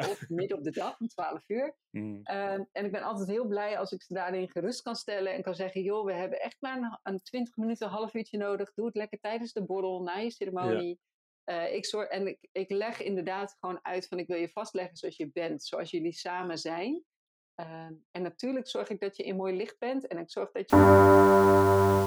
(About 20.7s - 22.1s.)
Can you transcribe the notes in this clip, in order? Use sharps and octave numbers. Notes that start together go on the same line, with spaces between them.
G2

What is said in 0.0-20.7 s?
of midden op de dag om 12 uur. Mm. Ehm, en ik ben altijd heel blij als ik ze daarin gerust kan stellen en kan zeggen: joh, we hebben echt maar een, een 20 minuten, een half uurtje nodig. Doe het lekker tijdens de borrel, na je ceremonie. Eh, ik zorg, en ik, ik leg inderdaad gewoon uit van ik wil je vastleggen zoals je bent, zoals jullie samen zijn. Ehm, en natuurlijk zorg ik dat je in mooi licht bent en ik zorg dat